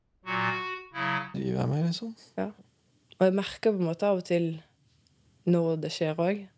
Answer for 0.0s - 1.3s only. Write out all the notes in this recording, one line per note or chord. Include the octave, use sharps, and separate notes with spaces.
A#2 F#3 F#4
C#3 F#3 E4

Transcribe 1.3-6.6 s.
driver jeg med, liksom. Ja. Og jeg merker på en måte av og til når det skjer òg.